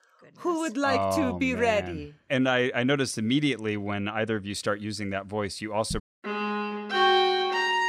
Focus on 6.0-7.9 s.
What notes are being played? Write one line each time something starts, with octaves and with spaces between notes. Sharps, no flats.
G#3
F#4 G5
A#5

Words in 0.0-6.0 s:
goodness. Who would like oh, to be man. ready? And I, I noticed immediately when either of you start using that voice, you also